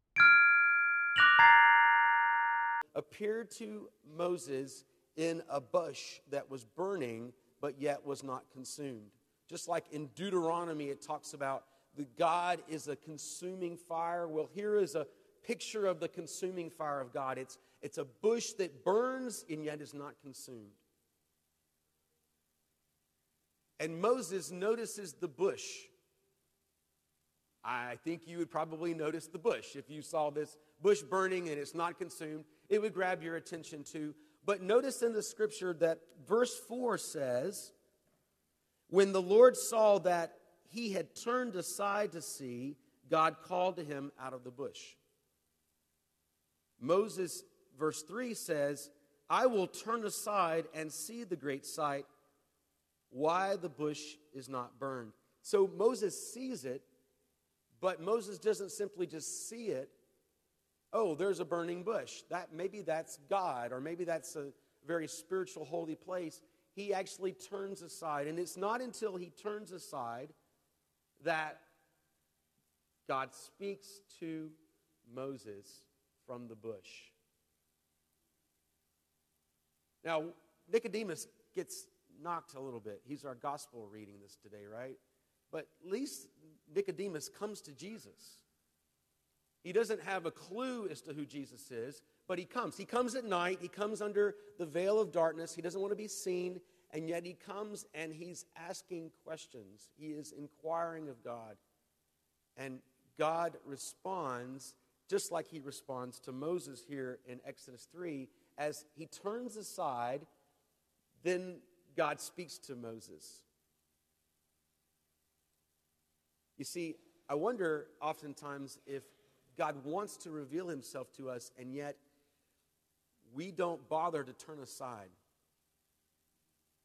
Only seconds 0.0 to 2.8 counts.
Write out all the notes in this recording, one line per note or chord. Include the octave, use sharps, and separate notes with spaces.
F6 G#6 D7
D6 F#6 A#6 F7 F#7
A#5 G#6 A6 C7